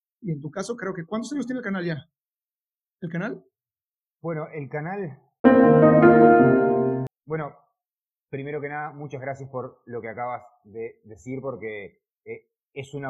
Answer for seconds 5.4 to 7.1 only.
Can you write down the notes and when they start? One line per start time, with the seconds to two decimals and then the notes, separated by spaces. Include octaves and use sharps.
5.44 A#3 C4
5.63 D#3
5.82 A#3 D#4
6.02 A#3 F4
6.21 A#3
6.39 C3